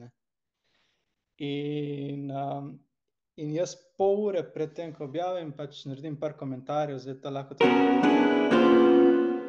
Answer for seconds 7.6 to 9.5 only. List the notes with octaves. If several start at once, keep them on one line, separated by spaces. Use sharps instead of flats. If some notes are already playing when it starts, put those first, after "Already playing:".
B3 C#4 F#4 A#4
B3 D4 E4 G#4
A#3 B3 C#4 F4 C5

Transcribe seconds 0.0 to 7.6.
Ne? In, um, in jaz pol ure pred tem, ko objavim, pač naredim par komentarjev, zdaj to lahko